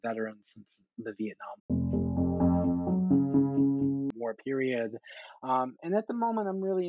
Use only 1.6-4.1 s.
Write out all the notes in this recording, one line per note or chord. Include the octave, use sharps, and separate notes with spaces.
F1
F1
F2
F2
F2
F#3
C#3
C#3
C#3
C#3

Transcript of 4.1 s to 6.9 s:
War period. Um, and at the moment, I'm really